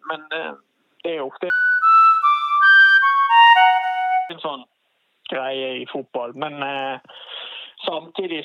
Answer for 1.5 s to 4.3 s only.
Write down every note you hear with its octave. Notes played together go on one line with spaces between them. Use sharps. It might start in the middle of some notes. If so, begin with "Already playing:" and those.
Already playing: F#6
E6
D6
G6
C#6
A#5
F#5
F#5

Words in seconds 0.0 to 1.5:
Men eh, det er ofte